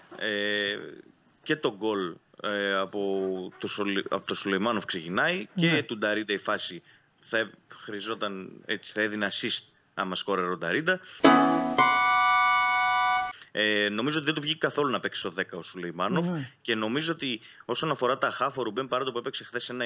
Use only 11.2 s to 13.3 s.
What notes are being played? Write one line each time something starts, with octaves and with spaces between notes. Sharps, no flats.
E3 B3 C#4 E4
F#5 B5 C6 D6